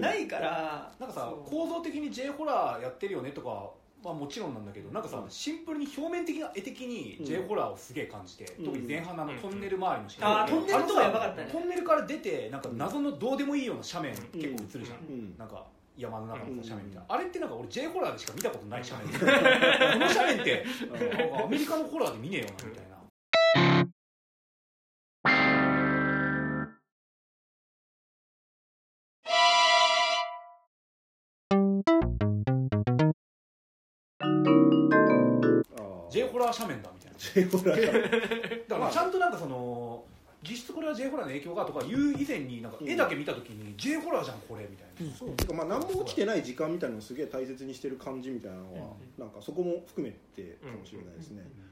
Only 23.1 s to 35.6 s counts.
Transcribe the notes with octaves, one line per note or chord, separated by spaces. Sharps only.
E5
C#3 F3
D2 G3 A3 C4 D#4 F5
E5 F5 B5 D6
G3
E4
A#1
G#2
C3
G#2
B2
D#3
D3 F#3 D#4 F#4
B3 C#4 D#4 E4 A#4 C#5
D#4
A3 F#4 A4 D#5 C6 G6
B2 B3 C5 D5
D4 E4 F#4 G#4 A4